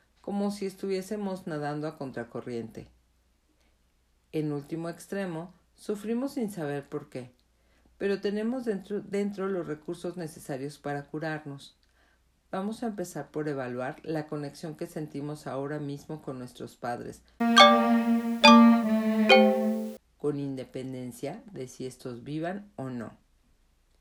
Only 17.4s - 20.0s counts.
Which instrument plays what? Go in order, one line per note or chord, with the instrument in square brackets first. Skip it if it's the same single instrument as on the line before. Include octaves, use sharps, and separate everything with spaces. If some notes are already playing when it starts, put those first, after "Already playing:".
Already playing: [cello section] A#3
[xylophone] D5 G5 D6 G6
[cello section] A#3 [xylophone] D5 A5 D6
[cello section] A3
[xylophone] G4 C5 G5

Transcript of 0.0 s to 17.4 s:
como si estuviésemos nadando a contracorriente. En último extremo, sufrimos sin saber por qué, pero tenemos dentro, dentro los recursos necesarios para curarnos. vamos a empezar por evaluar la conexión que sentimos ahora mismo con nuestros padres,